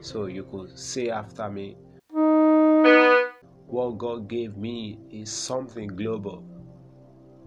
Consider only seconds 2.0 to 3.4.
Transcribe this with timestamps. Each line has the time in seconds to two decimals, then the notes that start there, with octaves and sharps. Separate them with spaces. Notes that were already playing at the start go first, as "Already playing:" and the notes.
2.12 D#4
2.84 B3